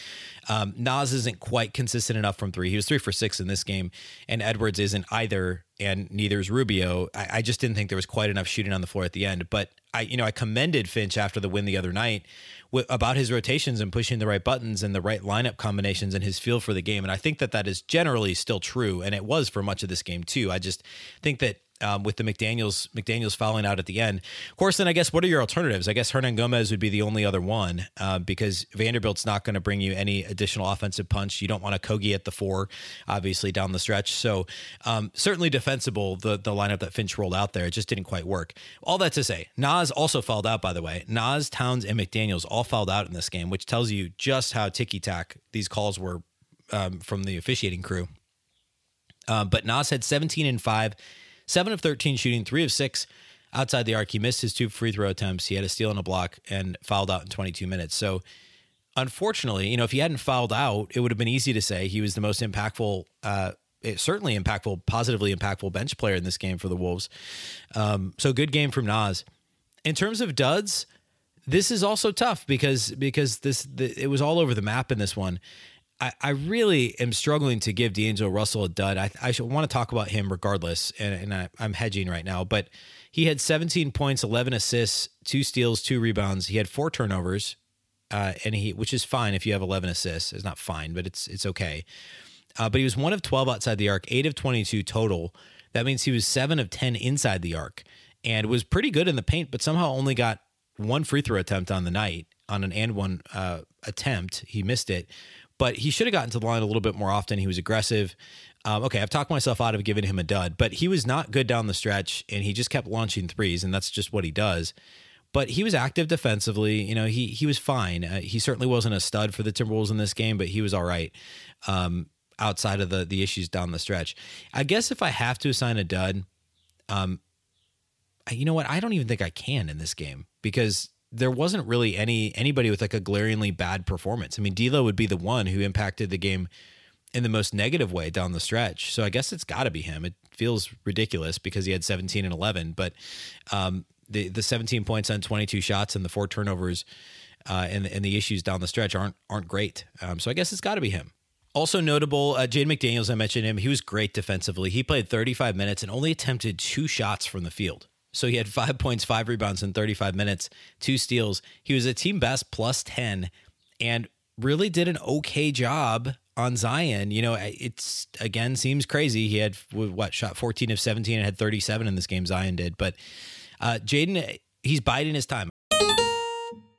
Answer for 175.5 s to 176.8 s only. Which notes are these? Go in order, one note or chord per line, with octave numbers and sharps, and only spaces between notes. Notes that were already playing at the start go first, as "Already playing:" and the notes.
D#5
G#4
A5
A#4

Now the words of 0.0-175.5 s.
um, Naz isn't quite consistent enough from three. He was three for six in this game, and Edwards isn't either, and neither is Rubio. I, I just didn't think there was quite enough shooting on the floor at the end. But I, you know, I commended Finch after the win the other night w- about his rotations and pushing the right buttons and the right lineup combinations and his feel for the game. And I think that that is generally still true, and it was for much of this game too. I just think that um, with the McDaniels McDaniels fouling out at the end. Of course, then I guess what are your alternatives? I guess Hernangomez would be the only other one uh, because Vanderbilt's not going to bring you any additional offensive punch. You don't want Okogie at the four, obviously down the stretch. So um, certainly defensible the the lineup that Finch rolled out there. It just didn't quite work. All that to say, Naz also fouled out. By the way, Naz, Towns and McDaniels all fouled out in this game, which tells you just how ticky tack these calls were um, from the officiating crew. Um, but Naz had 17 and five Seven of 13 shooting, three of six outside the arc. He missed his two free throw attempts. He had a steal and a block and fouled out in 22 minutes. So, unfortunately, you know, if he hadn't fouled out, it would have been easy to say he was the most impactful, uh, certainly impactful, positively impactful bench player in this game for the Wolves. Um, so, good game from Naz. In terms of duds, this is also tough because because this the, it was all over the map in this one. I, I really am struggling to give D'Angelo Russell a dud. I, I want to talk about him regardless, and, and I, I'm hedging right now. But he had 17 points, 11 assists, two steals, two rebounds. He had four turnovers, uh, and he which is fine if you have 11 assists. It's not fine, but it's it's okay. Uh, but he was one of 12 outside the arc, eight of 22 total. That means he was seven of 10 inside the arc, and was pretty good in the paint, but somehow only got one free throw attempt on the night on an and one uh, attempt. He missed it, but he should have gotten to the line a little bit more often. He was aggressive. Um, okay, I've talked myself out of giving him a dud, but he was not good down the stretch, and he just kept launching threes, and that's just what he does. But he was active defensively. You know, he he was fine. Uh, he certainly wasn't a stud for the Timberwolves in this game, but he was all right. Um, outside of the the issues down the stretch, I guess if I have to assign a dud, um, you know what? I don't even think I can in this game because there wasn't really any anybody with like a glaringly bad performance. I mean, D'Lo would be the one who impacted the game in the most negative way down the stretch. So I guess it's got to be him. It feels ridiculous because he had 17 and 11, but um, the the 17 points on 22 shots and the four turnovers uh, and and the issues down the stretch aren't aren't great. Um, so I guess it's got to be him. Also notable, uh, Jaden McDaniels. I mentioned him. He was great defensively. He played 35 minutes and only attempted two shots from the field. So he had five points, five rebounds in 35 minutes, two steals. He was a team best plus 10 and really did an okay job on Zion. You know, it's again seems crazy. He had what shot 14 of 17 and had 37 in this game. Zion did, but uh, Jaden. He's biding his time.